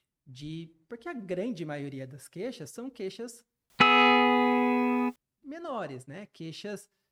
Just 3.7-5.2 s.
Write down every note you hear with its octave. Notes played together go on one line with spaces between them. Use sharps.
B3 G#4 E6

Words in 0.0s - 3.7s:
de porque a grande maioria das queixas são queixas